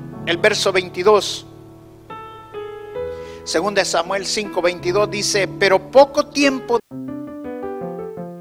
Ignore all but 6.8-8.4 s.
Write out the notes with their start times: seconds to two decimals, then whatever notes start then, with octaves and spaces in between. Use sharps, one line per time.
6.91 C3
7.08 D4
7.27 D4
7.44 B3
7.63 G4
7.81 F3
7.99 A4
8.17 F3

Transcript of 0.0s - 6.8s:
el verso 22. Según de Samuel 5, 22 dice, pero poco tiempo